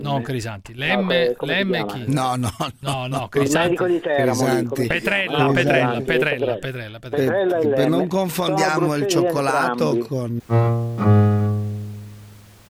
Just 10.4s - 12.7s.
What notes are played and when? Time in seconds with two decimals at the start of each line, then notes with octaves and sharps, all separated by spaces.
10.50 A#2
10.98 G#2